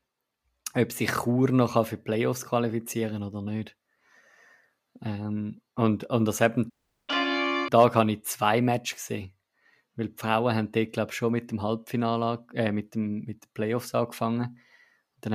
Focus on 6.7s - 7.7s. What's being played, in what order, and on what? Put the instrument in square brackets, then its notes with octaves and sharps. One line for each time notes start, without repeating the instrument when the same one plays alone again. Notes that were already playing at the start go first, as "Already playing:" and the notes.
[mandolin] C#4 F4 [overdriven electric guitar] D5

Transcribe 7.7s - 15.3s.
Tag habe ich zwei Matches gesehen. Weil die Frauen haben dort, glaube ich, schon mit dem Halbfinale, äh, mit dem, mit den Playoffs angefangen. Dann